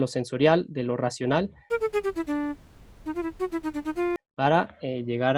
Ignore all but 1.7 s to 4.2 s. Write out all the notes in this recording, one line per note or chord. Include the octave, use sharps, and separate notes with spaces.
A#4
A4
G#4
G4
E4
D4
D#4
F4
E4
F#4
E4
D#4
D4
D#4
F4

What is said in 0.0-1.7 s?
lo sensorial, de lo racional,